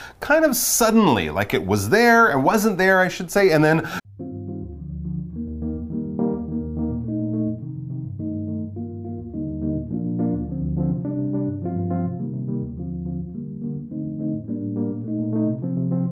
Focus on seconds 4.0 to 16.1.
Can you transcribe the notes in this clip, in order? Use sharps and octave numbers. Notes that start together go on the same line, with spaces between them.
G2
D#3 G3 C4 F4
G2
D#3 G3 C4 F4
D2
D3 F3
D2
D3 F3
D#2
D#3 A#3
D#2
D#3 A#3
F2
D#3 G3 A#3
F2
D#3 G3 A#3
D#2
D#3 A#3
D#2
D#3 A#3
A#2
A3 D#4
A#2
A3 D#4
F2
C3 D#3
F2
C3 D#3
G2
D#3 A3 D#4
G2
D#3 A3 D#4
G2
D#3 A#3 F4
G2
D#3 A#3 F4
D#2
D3 G3 A#3 D#4
D#2
D3 G3 A#3 D#4
A#2
F3 A#3 D4 F4
A#2
F3 A#3 D4 F4
D2
D3 F3 C4
D2
D3 F3 C4
C3
G3 D4
C3
G3 D4
G2
F3 C4 F4
G2
F3 C4 F4
C3
D#3 G3 A#3
C3
D#3 G3 A#3
D#2
D3 F3 C4 F4
D#2
D3 F3 C4 F4
F2
D3 G3 A#3
F2
D3 G3 A#3
F2
D3 A3 C4 D#4
F2
D3 A3 C4 D#4
A2
G3 A#3 D4
A2
G3 A#3 D4
A#2
A3 D#4
A#2
A3 D#4
C3
F3 C4
C3
F3 C4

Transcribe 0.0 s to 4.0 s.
kind of suddenly, like it was there and wasn't there, I should say, and then